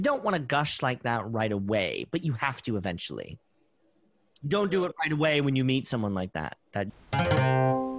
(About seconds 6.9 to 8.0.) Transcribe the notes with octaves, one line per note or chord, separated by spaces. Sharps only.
C#3
F3
F2
D#3
C3